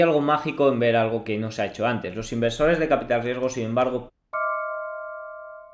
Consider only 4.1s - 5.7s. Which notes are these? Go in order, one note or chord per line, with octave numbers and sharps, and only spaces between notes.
D#5 E5 C6 D6 F6 C#7